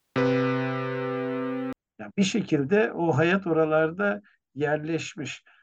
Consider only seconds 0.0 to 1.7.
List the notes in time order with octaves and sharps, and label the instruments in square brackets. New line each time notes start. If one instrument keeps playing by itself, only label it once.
[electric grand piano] C3 B4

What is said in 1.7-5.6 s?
Yani bir şekilde o hayat oralarda yerleşmiş.